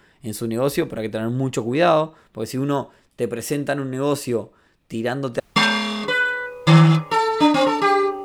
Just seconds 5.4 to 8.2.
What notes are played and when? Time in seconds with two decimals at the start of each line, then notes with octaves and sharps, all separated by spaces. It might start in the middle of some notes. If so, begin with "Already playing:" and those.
5.56 G#3
6.08 B4
6.67 D#3
7.11 A4
7.40 D4
7.54 C4
7.67 A4
7.82 G4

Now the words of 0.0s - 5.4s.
en su negocio, pero hay que tener mucho cuidado, porque si uno te presenta en un negocio tirándote